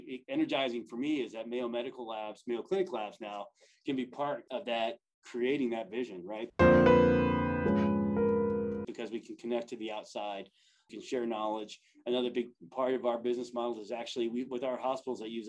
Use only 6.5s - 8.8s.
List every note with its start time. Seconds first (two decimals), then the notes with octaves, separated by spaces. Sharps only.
6.59 F2 D3 F3 A#3 C5
6.86 B4
7.64 G#2 F3 G#3 C#4
8.16 A#4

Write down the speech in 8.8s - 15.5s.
Because we can connect to the outside can share knowledge. Another big part of our business model is actually we, with our hospitals that use